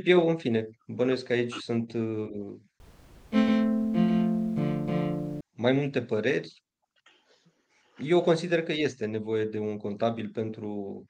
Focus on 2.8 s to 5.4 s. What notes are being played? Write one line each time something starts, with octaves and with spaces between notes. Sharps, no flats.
A3 C4
F3 A3
D3 F3
D3 F3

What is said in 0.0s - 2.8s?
eu, în fine. Bănuiesc că aici sunt uh,